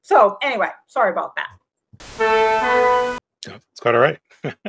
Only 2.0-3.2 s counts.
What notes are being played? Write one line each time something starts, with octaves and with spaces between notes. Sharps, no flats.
A3 A4
B3 B4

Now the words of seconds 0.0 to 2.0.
So anyway, sorry about that.